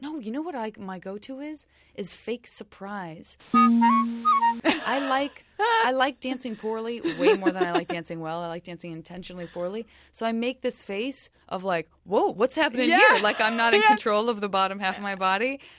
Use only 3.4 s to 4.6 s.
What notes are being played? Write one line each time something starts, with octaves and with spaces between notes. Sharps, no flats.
A#3 D#6
A#5
C#6
D#6
C#6
A#5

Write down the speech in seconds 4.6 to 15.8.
I like I like dancing poorly way more than I like dancing well. I like dancing intentionally poorly. So I make this face of like, whoa, what's happening Yeah. here? Like I'm not in control of the bottom half of my body,